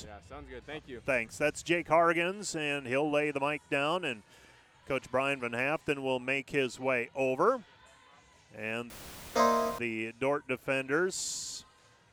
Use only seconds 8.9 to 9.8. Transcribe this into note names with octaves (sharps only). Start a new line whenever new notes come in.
A#3 D#4 E4 C5 D5 C6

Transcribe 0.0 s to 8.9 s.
yeah, sounds good. Thank you. Thanks. That's Jake Hargens, and he'll lay the mic down, and Coach Brian Van Haften will make his way over. And